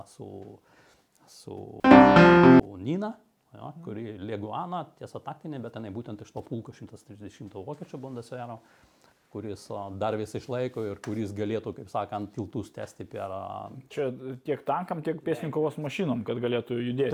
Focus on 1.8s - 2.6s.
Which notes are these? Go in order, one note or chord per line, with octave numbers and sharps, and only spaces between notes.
C4
C2 D4
F3
C3